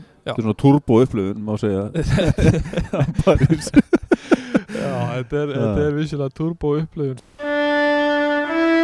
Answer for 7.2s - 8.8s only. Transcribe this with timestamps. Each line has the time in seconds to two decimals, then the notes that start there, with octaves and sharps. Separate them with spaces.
7.44 D4
8.48 E4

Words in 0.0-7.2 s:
Já. þetta er svona turbo upplöfun má segja. París Já, þetta er, er vissilega turbo upplifun